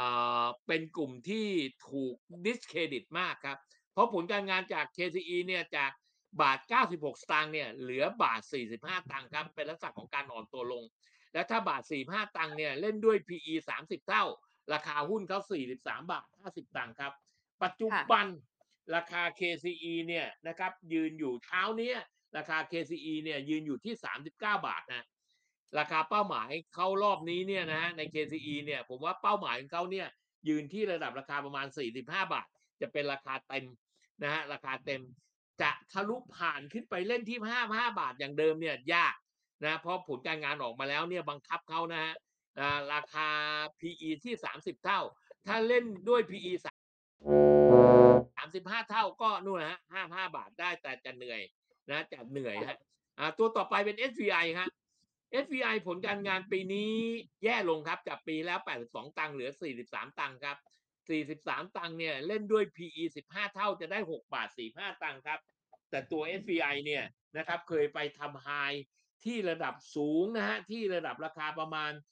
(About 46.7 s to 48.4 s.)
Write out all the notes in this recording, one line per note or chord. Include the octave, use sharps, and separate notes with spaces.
D2
B2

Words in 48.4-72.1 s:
35 เท่าก็นู่นนะฮะ55 บาทได้แต่จะเหนื่อย นะจะเหนื่อยฮะ อ่าตัวต่อไปเป็น SVI ฮะ SVI ผลการงานปีนี้ แย่ลงครับจากปีแล้ว 82 ตังค์เหลือ 43 ตังค์ครับ 43 ตังค์เนี่ยเล่นด้วย PE 15 เท่าจะได้ 6 บาท 45 ตังค์ครับ แต่ตัว SVI เนี่ย นะครับเคยไปทำไฮที่ระดับสูงนะฮะที่ระดับราคาประมาณ